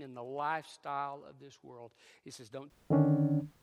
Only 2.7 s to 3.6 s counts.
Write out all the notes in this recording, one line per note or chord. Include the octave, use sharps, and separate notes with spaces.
D3 D#3 C#4 D4